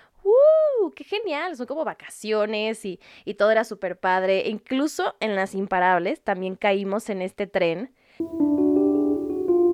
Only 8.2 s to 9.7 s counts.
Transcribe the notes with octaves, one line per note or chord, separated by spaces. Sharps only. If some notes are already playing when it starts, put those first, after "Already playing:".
Already playing: E4
D4
F#4
G4
G#4
F#4
F4